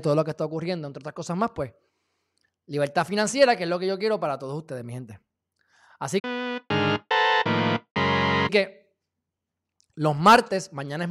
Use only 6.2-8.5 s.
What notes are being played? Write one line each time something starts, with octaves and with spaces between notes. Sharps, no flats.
B3
G#2 D3 D#3 G#4 F6
A4 B4 C5 F#5 A5 A#5
A2 D#3 F3 A#3 B4
F#2 C#3 G#3 A#4 B5 C6